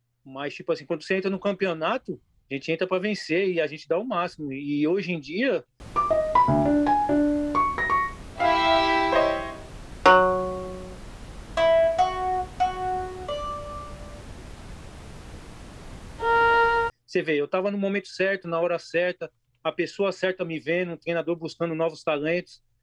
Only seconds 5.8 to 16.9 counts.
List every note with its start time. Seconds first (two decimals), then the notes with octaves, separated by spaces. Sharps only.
5.96 D6
6.10 D#5
6.35 B5
6.48 D2
6.65 D4
6.86 G#5
7.09 D4
7.55 C#6
7.78 A#6
7.90 C#6
8.40 E4 G4 E5 F5
9.12 C5 C#5 D#5
10.06 F#3
11.57 E4
11.99 F#4
12.60 F#4
13.28 D5
16.22 A#4